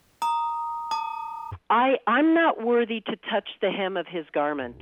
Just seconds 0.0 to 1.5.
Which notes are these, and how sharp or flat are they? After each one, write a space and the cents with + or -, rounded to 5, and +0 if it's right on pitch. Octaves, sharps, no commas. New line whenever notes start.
A#5 +0 D#6 +0
A5 +35 D#6 -45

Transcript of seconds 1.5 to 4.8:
I I'm not worthy to touch the hem of his garment.